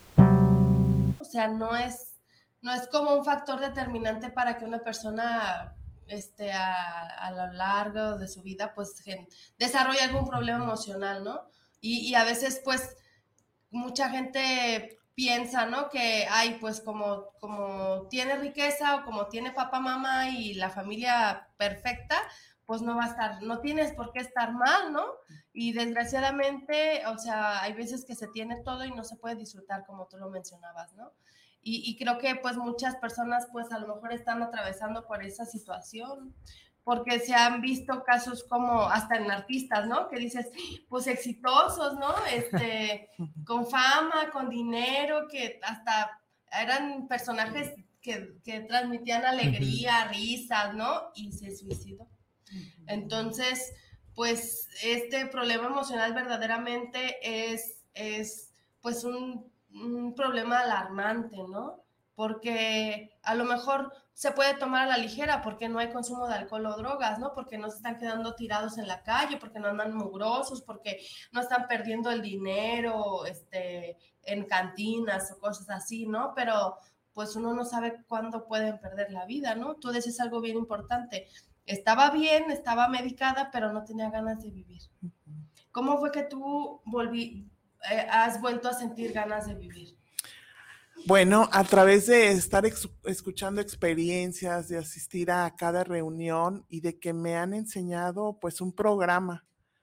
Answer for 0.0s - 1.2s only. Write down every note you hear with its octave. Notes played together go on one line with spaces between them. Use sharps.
D#2 C3 F#3 G3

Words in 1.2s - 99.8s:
O sea, no es, no es como un factor determinante para que una persona este, a, lo largo de su vida, pues, desarrolle algún problema emocional, ¿no? Y, a veces, pues, mucha gente piensa, ¿no? Que, ay, pues como, como tiene riqueza o como tiene papá, mamá y la familia perfecta, pues no va a estar, no tienes por qué estar mal, ¿no? Y desgraciadamente, o sea, hay veces que se tiene todo y no se puede disfrutar como tú lo mencionabas, ¿no? Y, creo que pues muchas personas pues a lo mejor están atravesando por esa situación, porque se han visto casos como hasta en artistas, ¿no? Que dices, pues exitosos, ¿no? Este, con fama, con dinero, que hasta eran personajes que, que transmitían alegría, risas, ¿no? Y se suicidó. Entonces, pues este problema emocional verdaderamente es, es pues un, problema alarmante, ¿no? Porque a lo mejor se puede tomar a la ligera porque no hay consumo de alcohol o drogas, ¿no? Porque no se están quedando tirados en la calle, porque no andan mugrosos, porque no están perdiendo el dinero este, en cantinas o cosas así, ¿no? Pero pues uno no sabe cuándo pueden perder la vida, ¿no? Tú dices algo bien importante estaba bien, estaba medicada, pero no tenía ganas de vivir. ¿Cómo fue que tú volví, eh, has vuelto a sentir ganas de vivir? Bueno, a través de estar escuchando experiencias, de asistir a cada reunión y de que me han enseñado pues un programa,